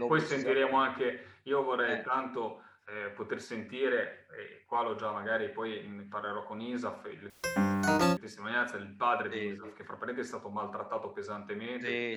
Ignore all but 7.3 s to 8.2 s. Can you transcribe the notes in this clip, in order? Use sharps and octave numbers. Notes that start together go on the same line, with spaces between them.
C5
G2
D#3 F#5
F3 C#4 A5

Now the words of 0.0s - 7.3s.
poi sentiremo si... anche io vorrei eh. tanto eh, poter sentire e qua l'ho già magari poi ne parlerò con Isaf le